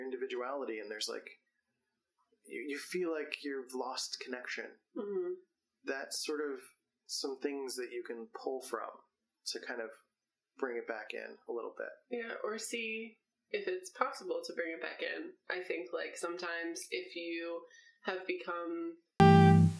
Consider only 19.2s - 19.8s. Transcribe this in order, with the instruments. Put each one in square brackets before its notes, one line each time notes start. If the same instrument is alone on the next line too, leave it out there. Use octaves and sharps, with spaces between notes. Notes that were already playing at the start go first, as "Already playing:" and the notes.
Already playing: [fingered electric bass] G2 E3 A3 [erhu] G4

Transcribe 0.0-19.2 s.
individuality, and there's like, you, you feel like you've lost connection. Mhm. That's sort of some things that you can pull from to kind of bring it back in a little bit. Yeah, or see if it's possible to bring it back in. I think like sometimes if you have become